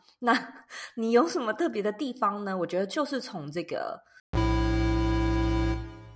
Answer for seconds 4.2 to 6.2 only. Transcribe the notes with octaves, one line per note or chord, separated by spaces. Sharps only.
A#1 A2 E4